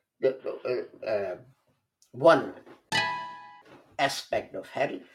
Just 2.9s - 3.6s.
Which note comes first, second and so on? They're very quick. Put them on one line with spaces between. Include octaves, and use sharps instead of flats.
A5 B5 G#5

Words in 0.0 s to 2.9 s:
uh, uh, one